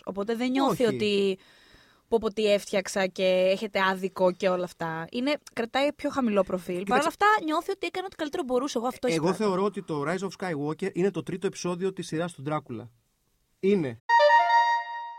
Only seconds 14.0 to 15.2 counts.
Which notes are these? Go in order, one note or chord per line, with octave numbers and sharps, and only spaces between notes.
A#5
D5
A#5
F5
A#5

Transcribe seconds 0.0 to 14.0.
Οπότε δεν νιώθει Όχι. ότι. Πω πω τι έφτιαξα και έχετε άδικο και όλα αυτά. Είναι, κρατάει πιο χαμηλό προφίλ. Παρ' όλα αυτά νιώθει ότι έκανε ό,τι καλύτερο μπορούσε. Εγώ αυτό Εγώ εισπράττω. θεωρώ ότι το Rise of Skywalker είναι το τρίτο επεισόδιο της σειράς του Ντράκουλα. Είναι.